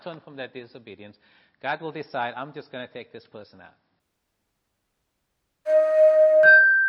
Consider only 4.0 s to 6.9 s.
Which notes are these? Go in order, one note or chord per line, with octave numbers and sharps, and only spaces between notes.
D#5
G6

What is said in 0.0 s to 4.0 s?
turn from that disobedience. God will decide, I'm just going to take this person out.